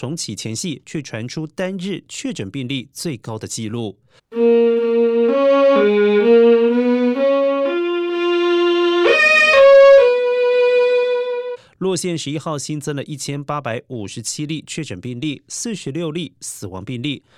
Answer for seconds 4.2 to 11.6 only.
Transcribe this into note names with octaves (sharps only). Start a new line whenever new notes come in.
A#3
A#3
C#4
G#3
A#3
B3
C#4
F4
F4
D#5
C#5
B4